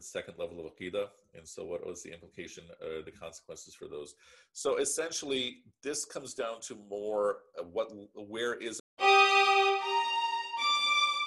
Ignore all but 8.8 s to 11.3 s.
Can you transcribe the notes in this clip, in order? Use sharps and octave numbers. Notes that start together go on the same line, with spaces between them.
G4 D#6
A#5
D6